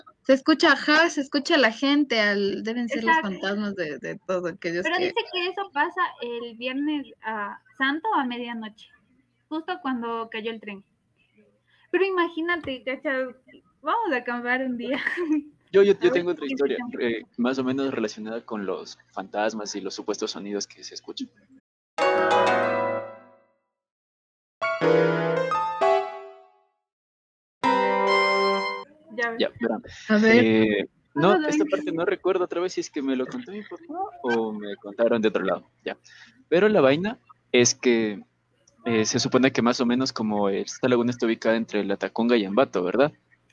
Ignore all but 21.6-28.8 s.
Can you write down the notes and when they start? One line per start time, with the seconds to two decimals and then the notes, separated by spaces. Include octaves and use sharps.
21.98 E3 D#4 F#4 C#5
22.14 A2 F#3 D#4
22.31 A2 G3 G#4 B4 D#5
22.46 B3 F4 F#4
22.63 E5
24.62 E5 C#6 F6 C#7
24.81 E3 D4 F4 G#4 A#4 B4
25.37 C5
25.51 A5 D#6
25.81 G4 E5 F#5 G#5 C#6
27.64 G3 C4 B4 A#5 B5
28.07 C6